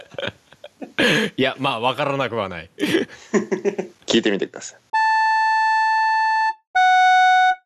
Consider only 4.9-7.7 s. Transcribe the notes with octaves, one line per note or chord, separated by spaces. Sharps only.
A5
F#5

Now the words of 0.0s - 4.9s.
いやまあ分からなくはない聞いてみてください。